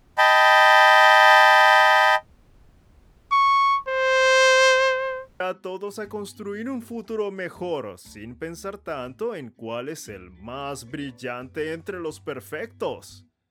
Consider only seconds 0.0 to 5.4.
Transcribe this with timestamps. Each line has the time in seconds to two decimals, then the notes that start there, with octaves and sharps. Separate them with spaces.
0.18 D#5 G5 A5 B5
3.32 C#6
3.88 C5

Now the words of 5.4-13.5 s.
a todos a construir un futuro mejor sin pensar tanto en cuál es el más brillante entre los perfectos.